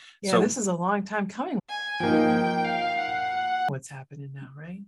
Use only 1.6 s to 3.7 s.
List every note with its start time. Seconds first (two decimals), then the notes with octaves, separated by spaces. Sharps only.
1.69 G#5
2.00 F3 A#3 D#4 G5
2.65 F5
2.98 F#5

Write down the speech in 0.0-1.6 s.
Yeah, So- this is a long time coming.